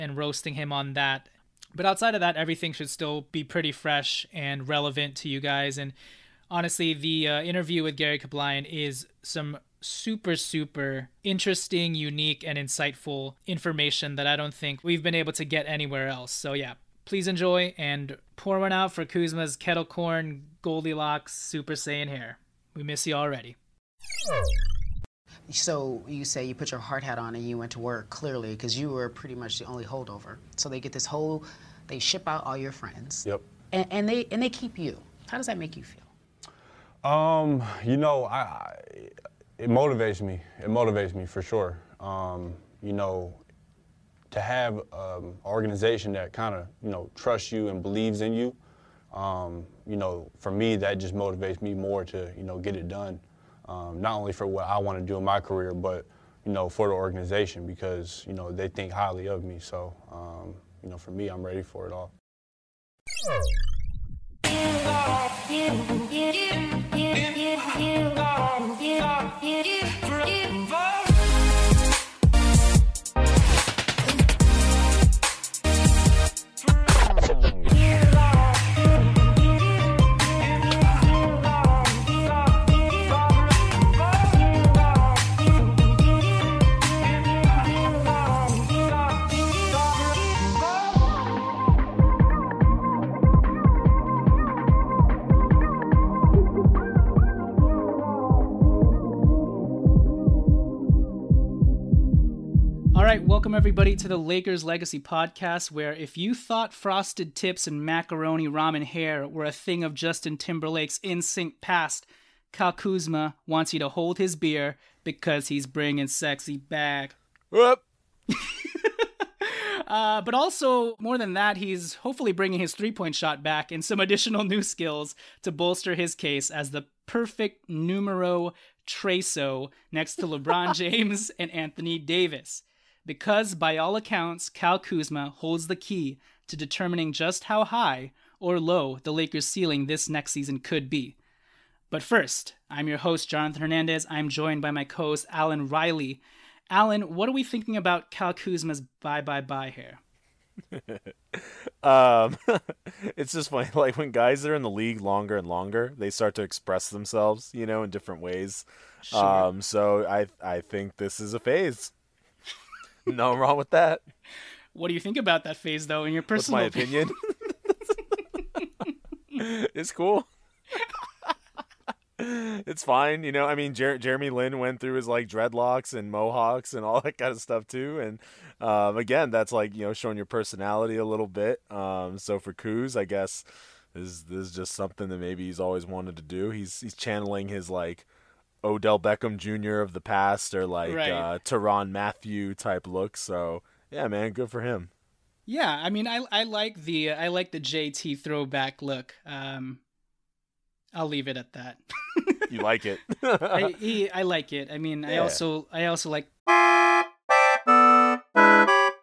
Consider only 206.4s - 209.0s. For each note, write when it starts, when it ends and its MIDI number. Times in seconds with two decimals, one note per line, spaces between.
206.48 207.01 65
206.48 207.01 76
206.48 207.01 80
206.48 207.01 84
206.48 207.01 86
207.30 207.55 72
207.30 207.55 74
207.30 207.55 76
207.30 207.55 79
207.30 207.55 81
207.30 207.55 86
207.67 208.14 59
207.67 208.14 69
207.67 208.14 74
207.67 208.14 88
208.36 208.63 56
208.36 208.63 62
208.36 208.63 64
208.36 208.63 71
208.36 208.63 76
208.67 208.88 67
208.67 208.88 73
208.67 208.88 83
208.67 208.88 86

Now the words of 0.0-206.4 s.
and roasting him on that. But outside of that, everything should still be pretty fresh and relevant to you guys. And honestly, the uh, interview with Gary Cablayan is some super, super interesting, unique, and insightful information that I don't think we've been able to get anywhere else. So, yeah, please enjoy and pour one out for Kuzma's kettle corn Goldilocks Super Saiyan hair. We miss you already. So you say you put your hard hat on and you went to work clearly because you were pretty much the only holdover. So they get this whole, they ship out all your friends. Yep. And, and they and they keep you. How does that make you feel? Um, you know, I, I it motivates me. It motivates me for sure. Um, you know, to have um, an organization that kind of you know trusts you and believes in you. Um, you know, for me, that just motivates me more to you know get it done um, not only for what I want to do in my career, but you know for the organization because you know they think highly of me. So um, you know for me, I'm ready for it all. All right, welcome everybody to the Lakers Legacy Podcast, where if you thought frosted tips and macaroni ramen hair were a thing of Justin Timberlake's NSYNC past, Kyle Kuzma wants you to hold his beer because he's bringing sexy back. Whoop. Uh, but also, more than that, he's hopefully bringing his three point shot back and some additional new skills to bolster his case as the perfect numero treso next to LeBron James and Anthony Davis. Because, by all accounts, Kyle Kuzma holds the key to determining just how high or low the Lakers' ceiling this next season could be. But first, I'm your host, Jonathan Hernandez. I'm joined by my co host, Alan Riley. Alan, what are we thinking about Kyle Kuzma's bye bye bye here? Um, it's just funny. Like when guys are in the league longer and longer, they start to express themselves, you know, in different ways. Sure. Um, so I I think this is a phase. no wrong with that. What do you think about that phase, though, in your What's personal my opinion? it's cool. it's fine, you know. I mean, Jer- Jeremy Lin went through his like dreadlocks and mohawks and all that kind of stuff too. And um, again, that's like you know showing your personality a little bit. Um, so for Kuz, I guess is this is just something that maybe he's always wanted to do. He's he's channeling his like Odell Beckham Jr. of the past or like Right. uh, Teron Matthew type look. So yeah, man, good for him. Yeah, I mean, I I like the I like the JT throwback look. Um, I'll leave it at that. You like it? I he, I like it. I mean, I also I also like